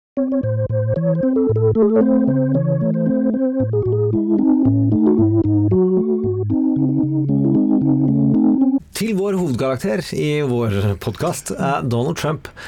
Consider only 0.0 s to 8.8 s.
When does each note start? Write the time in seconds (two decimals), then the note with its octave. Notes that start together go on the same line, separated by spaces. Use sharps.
0.17 C4 C#5
0.32 C#5
0.43 A2 C5
0.69 A2 C5
0.96 E3 C#5
1.15 C5
1.23 C4
1.36 A4
1.49 A2
1.56 A4
1.75 A3 A4
1.82 G#4
1.90 A4
1.96 C#5
2.01 C4 C5
2.28 C#3 C5
2.54 E3 C#5
2.81 A3
2.94 C5
3.06 C4
3.34 C4 C5
3.60 A2
3.73 G#4
3.82 A2 F#4
3.92 G#4
4.13 G#3 E4
4.38 C4 D#4
4.65 A2 C#4
4.91 A3 D#4
5.07 F#4
5.18 G#2 E4
5.44 G#2 D#4
5.71 F#3 F#4
5.97 A3
6.24 G#2
6.50 C4 D#4
6.76 C#3
6.89 D#4
7.03 C#3
7.29 G#3 C#4
7.45 E4
7.55 C4 D#4
7.81 C#3 D#4
8.08 A3 C#4
8.34 C4 D#4
8.61 C#4